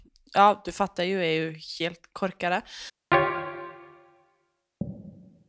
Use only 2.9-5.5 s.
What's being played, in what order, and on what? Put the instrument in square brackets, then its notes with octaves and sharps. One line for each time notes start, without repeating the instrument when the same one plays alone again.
[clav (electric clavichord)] F4 G4 C#5